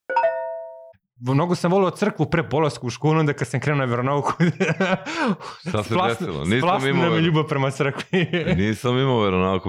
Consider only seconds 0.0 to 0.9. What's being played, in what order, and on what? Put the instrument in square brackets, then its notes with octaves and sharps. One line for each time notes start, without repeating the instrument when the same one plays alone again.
[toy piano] C5
A#5
E5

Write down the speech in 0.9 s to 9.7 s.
Mnogo sam volio crkvu pre polasku u školu, onda kad sam krenuo na veronauku, Šta se splasnu- desilo? Nisam imao me ver- ljubav prema crkvi. Nisam imao veronauku.